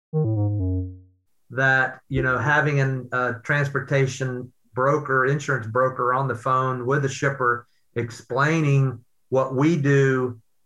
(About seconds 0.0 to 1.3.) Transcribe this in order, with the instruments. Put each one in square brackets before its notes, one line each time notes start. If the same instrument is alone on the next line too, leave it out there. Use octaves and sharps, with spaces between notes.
[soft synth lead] D#3
A2
G#2
G#2
F#2